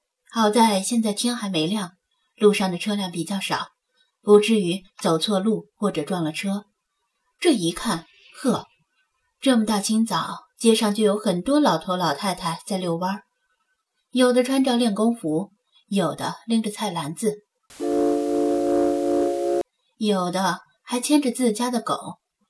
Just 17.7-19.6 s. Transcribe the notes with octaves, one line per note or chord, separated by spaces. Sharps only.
D4 F4 A4 C#5 F5
D4 F4 A4 C#5 F5
F4 G#4 C#5 F5